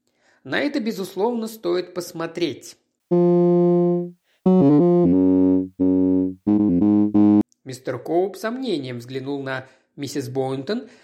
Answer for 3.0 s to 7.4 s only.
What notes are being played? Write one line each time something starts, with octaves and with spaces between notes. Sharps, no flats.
F3
F#3
C#3
D3
F3
F2
F#2
F#2
G#2
G#2
F2
G#2
G#2